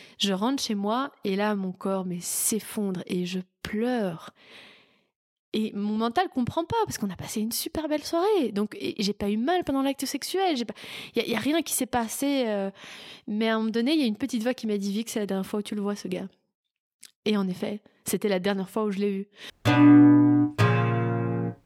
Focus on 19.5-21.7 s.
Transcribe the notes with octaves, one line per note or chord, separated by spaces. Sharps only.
B2 D4
A#2 C#3 F3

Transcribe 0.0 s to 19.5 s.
Je rentre chez moi et là mon corps mais s'effondre et je pleure. Et mon mental comprend pas parce qu'on a passé une super belle soirée. Donc j'ai pas eu mal pendant l'acte sexuel. J'ai pas, il y, a rien qui s'est passé. Euh, mais à un moment donné, il y a une petite voix qui m'a dit Vic, c'est la dernière fois où tu le vois ce gars. Et en effet, c'était la dernière fois où je l'ai vu.